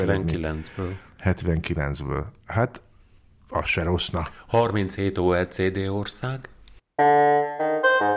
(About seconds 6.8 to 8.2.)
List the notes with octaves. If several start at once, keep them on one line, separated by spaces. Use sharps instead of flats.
D3
D#3
C5
G#2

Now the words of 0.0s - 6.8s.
79-ből. 79-ből. Hát, az se rossz, na. 37 OECD ország,